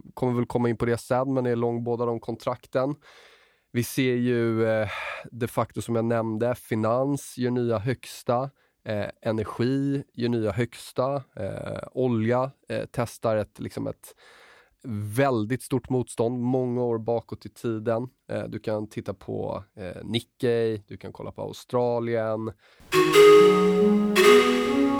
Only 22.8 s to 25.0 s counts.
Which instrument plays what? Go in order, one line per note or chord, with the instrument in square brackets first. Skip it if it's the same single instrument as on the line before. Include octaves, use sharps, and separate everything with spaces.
[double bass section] D#3 [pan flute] F#4
[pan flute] G#4
[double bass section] F#3
G#3
[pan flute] F#4
[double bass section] B3 [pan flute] G#4
[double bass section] C#4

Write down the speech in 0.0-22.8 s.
kommer väl komma in på det sen, men det är lång båda de kontrakten. Vi ser ju eh, de facto som jag nämnde, finans gör nya högsta. Eh, energi gör nya högsta. Eh, olja eh, testar ett, liksom ett väldigt stort motstånd många år bakåt i tiden. Eh, du kan titta på eh, Nikkei, du kan kolla på Australien.